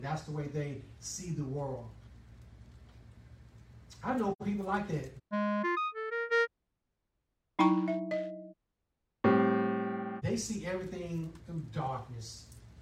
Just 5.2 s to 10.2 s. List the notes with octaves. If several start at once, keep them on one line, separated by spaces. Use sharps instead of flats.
G#3
F4
D#6
A4
A#4
A#4
F#3 D#4 E4 G5 A#5 C#6
E5
D#5
A2 G3 C4